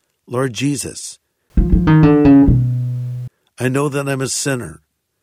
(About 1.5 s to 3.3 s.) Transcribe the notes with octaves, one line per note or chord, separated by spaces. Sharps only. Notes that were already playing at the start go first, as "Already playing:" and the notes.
F3
F3
D#3
D3
C#3
B2